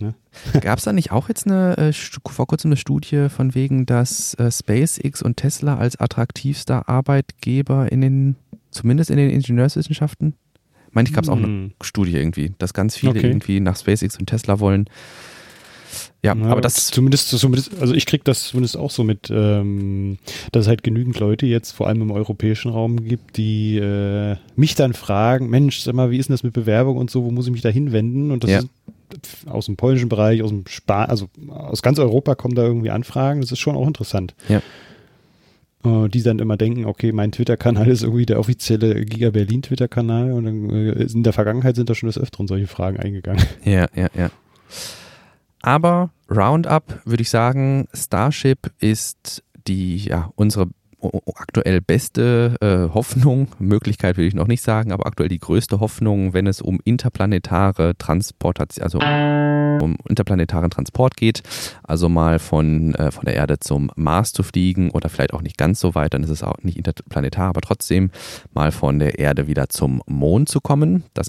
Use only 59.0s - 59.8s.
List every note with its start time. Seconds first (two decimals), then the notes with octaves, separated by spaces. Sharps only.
59.02 D3